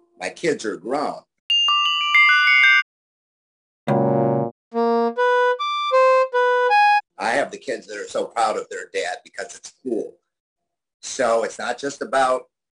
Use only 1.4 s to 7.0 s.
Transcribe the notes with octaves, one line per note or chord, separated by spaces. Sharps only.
F7
D6
F#7
D7
C7
F#6
C#7
G6
C#2 A#2 F#3
A#3
B4
D6
C5
B4
G#5